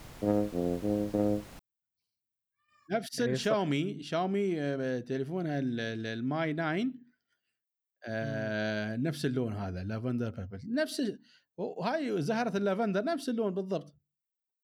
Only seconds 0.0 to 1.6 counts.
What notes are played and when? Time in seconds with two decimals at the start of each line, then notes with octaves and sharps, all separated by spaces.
0.22 G#2
0.53 F2
0.83 G#2
1.14 G#2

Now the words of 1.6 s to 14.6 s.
نفس صح. الشاومي شاومي آه، تليفونها ال- ال- ال Mi 9 آه نفس اللون هذا lavender purple. نفس وهاي زهرة اللافندر نفس اللون بالضبط.